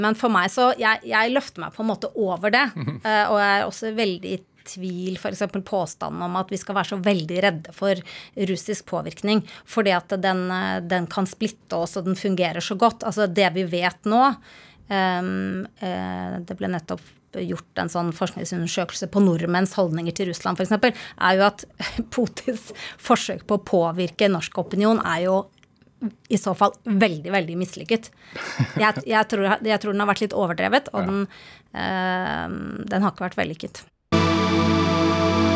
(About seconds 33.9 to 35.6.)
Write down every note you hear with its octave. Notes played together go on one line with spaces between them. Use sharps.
F#2 E3 A3 E4 D6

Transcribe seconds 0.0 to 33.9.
Men for meg så Jeg, jeg løfter meg på en måte over det. Eh, og jeg er også veldig i tvil f.eks. påstanden om at vi skal være så veldig redde for russisk påvirkning fordi at den, eh, den kan splitte oss, og den fungerer så godt. Altså det vi vet nå, det ble nettopp gjort en sånn forskningsundersøkelse på nordmenns holdninger til Russland f.eks., er jo at Putins forsøk på å påvirke norsk opinion er jo i så fall veldig, veldig mislykket. Jeg, jeg, tror, jeg, tror, den har vært litt overdrevet, og den, øh, den, har ikke vært vellykket.